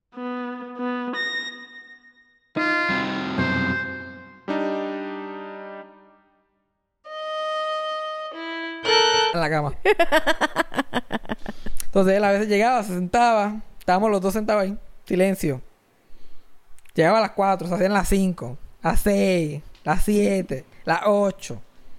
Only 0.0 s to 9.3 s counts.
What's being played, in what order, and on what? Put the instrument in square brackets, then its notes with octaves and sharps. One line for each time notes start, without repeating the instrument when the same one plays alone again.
[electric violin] B3
B3
A#6
[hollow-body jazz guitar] D#4 [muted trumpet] F4
[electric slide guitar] G3 C4 F#4
[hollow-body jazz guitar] F#2 B2 [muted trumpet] C5
[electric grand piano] G3 D4 D#4
[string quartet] D#5
E4
A4 A#4 A5 F#6 G6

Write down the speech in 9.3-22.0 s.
en la cama. Entonces él a veces llegaba, se sentaba, estábamos los dos sentados ahí, silencio. Llegaba a las 4, se hacían las 5, las 6, las 7, las 8.